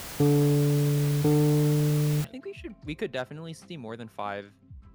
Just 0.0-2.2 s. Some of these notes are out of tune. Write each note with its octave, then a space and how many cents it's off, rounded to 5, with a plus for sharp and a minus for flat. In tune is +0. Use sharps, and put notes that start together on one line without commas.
D3 -20
D3 +25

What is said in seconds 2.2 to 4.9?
I think we should we could definitely see more than five